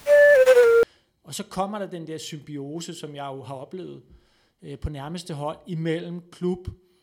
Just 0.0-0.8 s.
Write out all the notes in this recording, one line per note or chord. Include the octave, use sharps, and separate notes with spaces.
D5
C5
C5
B4
A#4